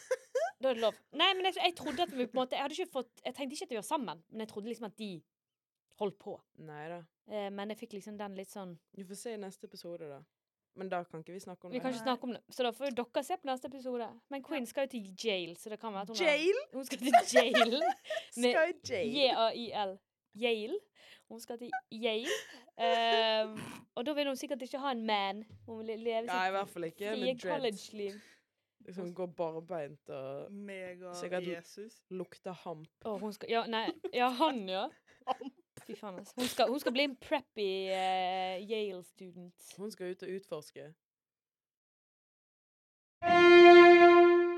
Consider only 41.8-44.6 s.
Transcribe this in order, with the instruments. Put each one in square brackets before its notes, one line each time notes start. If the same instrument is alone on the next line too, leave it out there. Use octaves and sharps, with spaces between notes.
[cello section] F4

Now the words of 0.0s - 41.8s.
da er det lov. Nei, men jeg, jeg trodde at vi på en måte Jeg hadde ikke fått Jeg tenkte ikke at vi var sammen, men jeg trodde liksom at de holdt på. Neida. Eh, men jeg fikk liksom den litt sånn Vi får se i neste episode, da. Men da kan ikke vi snakke om Vi det. kan ikke snakke om det, så da får jo dere se på neste episode. Men Queen skal jo til jail, så det kan være at hun har- Jail? Hun skal til jail. Med Skal i jail? J-A-I-L. Yale. Hun skal til Yale. Ehm, og da vil hun sikkert ikke ha en man. Hun vil leve Nei, i sitt hvert fall ikke frie med dreads. college-liv. Liksom går barbeint og Sikkert- Mega-Jesus. lukter hamp. Og hun skal Ja, nei. Ja, han, ja. Fy faen, altså. Hun skal, hun skal bli en preppy eh, Yale-student. Hun skal ut og utforske.